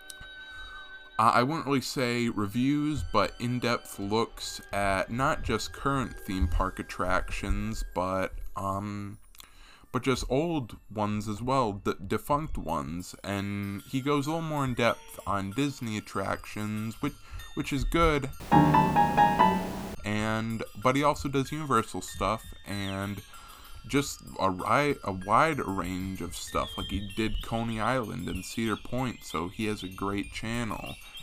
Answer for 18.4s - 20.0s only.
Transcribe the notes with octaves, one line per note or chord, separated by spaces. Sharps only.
D#2 D3 G#5 A#5
A5 B5
G#5 A#5
G#5 A#5
A5 B5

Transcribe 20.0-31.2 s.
And but he also does Universal stuff and just a, ri- a wide range of stuff. Like he did Coney Island and Cedar Point, so he has a great channel.